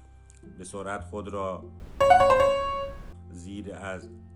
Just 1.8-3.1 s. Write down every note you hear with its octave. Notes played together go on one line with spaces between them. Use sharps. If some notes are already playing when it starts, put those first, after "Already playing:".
C#5
F#5
C#5
C5
C#5